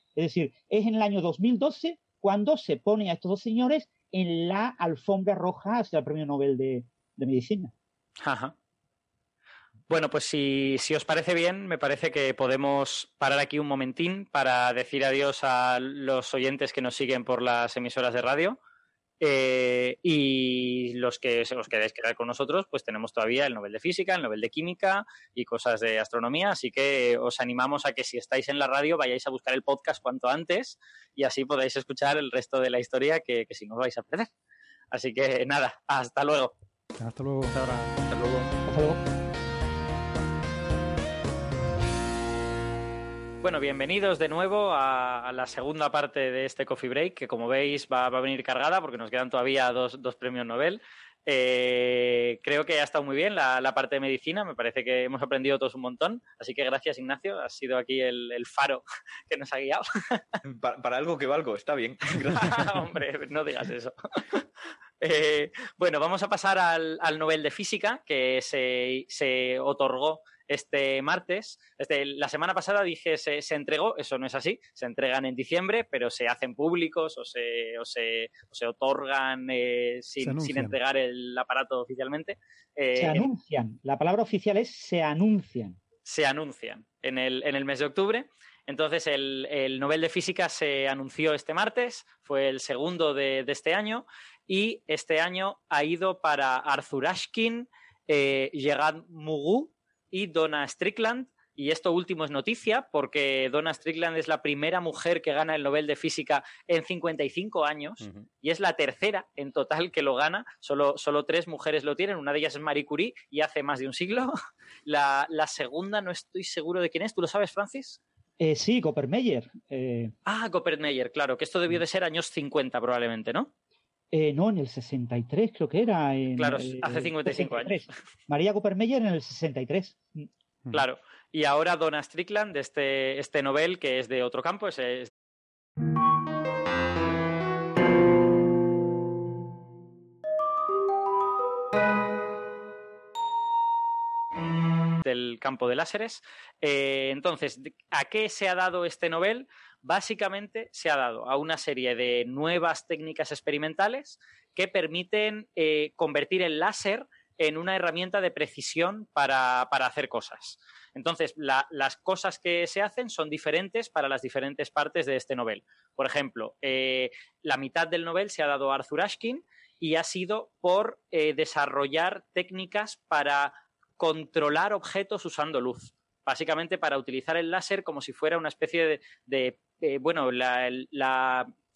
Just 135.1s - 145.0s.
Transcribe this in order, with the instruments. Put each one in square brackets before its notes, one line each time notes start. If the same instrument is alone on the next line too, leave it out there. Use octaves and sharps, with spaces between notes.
[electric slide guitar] D#3 A#3 E4
[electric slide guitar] G5 [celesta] C#6
[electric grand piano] D#4
C5
F2
E3
E3
F#4
[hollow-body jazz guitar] B2 F3
[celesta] D#5
D6
D#6
G4
G5
B5
D#6
B4
[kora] G#3 B4
[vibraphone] A#5
[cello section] E3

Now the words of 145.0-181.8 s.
del campo de láseres. Eh, entonces, ¿a qué se ha dado este Nobel? Básicamente se ha dado a una serie de nuevas técnicas experimentales que permiten eh, convertir el láser en una herramienta de precisión para, para hacer cosas. Entonces, la- las cosas que se hacen son diferentes para las diferentes partes de este Nobel. Por ejemplo, eh, la mitad del Nobel se ha dado a Arthur Ashkin y ha sido por eh, desarrollar técnicas para controlar objetos usando luz. Básicamente para utilizar el láser como si fuera una especie de, eh, bueno, la, la-